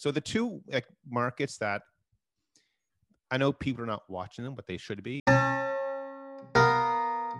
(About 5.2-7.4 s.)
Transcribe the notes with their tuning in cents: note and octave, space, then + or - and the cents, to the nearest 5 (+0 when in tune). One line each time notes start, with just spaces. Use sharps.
C#4 -30 A5 +15
B3 +0 A#4 +0 F5 +0